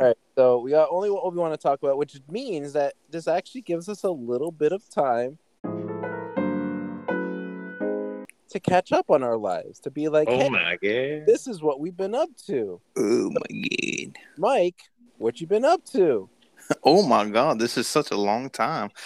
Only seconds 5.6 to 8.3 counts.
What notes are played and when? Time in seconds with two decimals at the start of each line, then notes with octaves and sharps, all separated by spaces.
5.64 A2 F3 G#3 G#4
5.88 A4
6.03 B4
6.12 A#4
6.36 G2 D3 F#3 A#3 C5
7.08 F#3 A3 C#4 E4 B4
7.80 G#3 C4 D#4 G#4